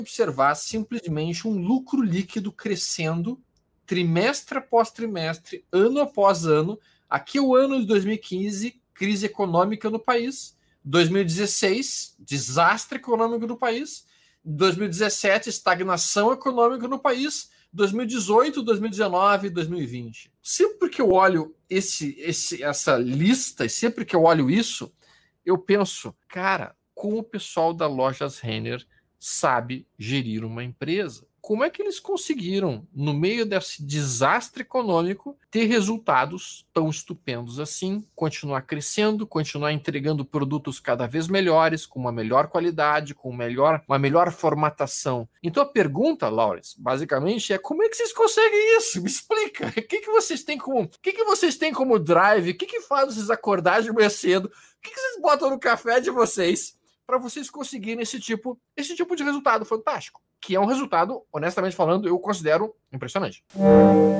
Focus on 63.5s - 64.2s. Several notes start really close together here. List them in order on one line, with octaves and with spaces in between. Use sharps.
G3 D#3 G#2